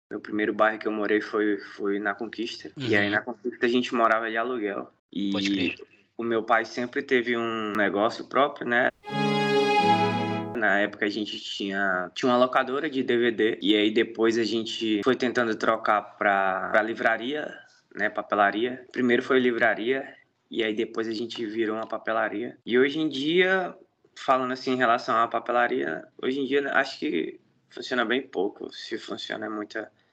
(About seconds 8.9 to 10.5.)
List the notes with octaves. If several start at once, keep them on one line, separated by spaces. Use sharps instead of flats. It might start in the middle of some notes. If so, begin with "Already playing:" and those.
D3 G#3 C#4 G#4 G#5
A2 F#3 B3 E4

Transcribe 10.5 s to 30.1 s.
Na época a gente tinha, tinha uma locadora de DVD e aí depois a gente foi tentando trocar pra, pra livraria, né? Papelaria. Primeiro foi livraria e aí depois a gente virou uma papelaria. E hoje em dia, falando assim em relação à papelaria, hoje em dia acho que funciona bem pouco. Se funciona é muita,